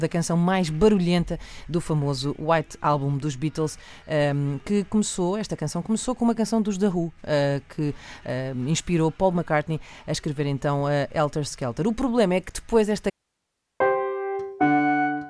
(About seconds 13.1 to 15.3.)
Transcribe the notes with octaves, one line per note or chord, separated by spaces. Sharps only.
G4 C5
D3 F#5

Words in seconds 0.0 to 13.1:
da canção mais barulhenta do famoso White Album dos Beatles, um, ehm, que começou, esta canção começou com uma canção dos The Who, uh, que uh, inspirou Paul McCartney a escrever então Elter Skelter. O problema é que depois esta